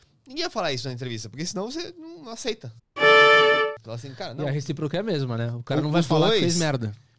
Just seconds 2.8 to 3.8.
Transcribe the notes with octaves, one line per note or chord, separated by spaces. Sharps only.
A4 D5